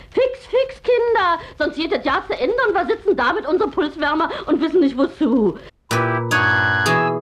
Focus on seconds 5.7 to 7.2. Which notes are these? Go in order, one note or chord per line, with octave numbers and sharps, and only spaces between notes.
A#2 E4 G4 B4
G2 D#4 C#5 F#6 G#6
B2 E3 G#4 G#5 E6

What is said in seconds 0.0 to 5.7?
Fix, fix, Kinder, sonst geht das Jahr zu Ende und wir sitzen da mit unserem Pulswärmer und wissen nicht wozu.